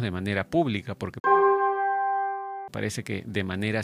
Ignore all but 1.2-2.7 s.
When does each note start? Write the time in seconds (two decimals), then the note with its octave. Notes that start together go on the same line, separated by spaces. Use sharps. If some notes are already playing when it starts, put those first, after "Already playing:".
1.24 G4 C5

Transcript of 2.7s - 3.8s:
parece que de manera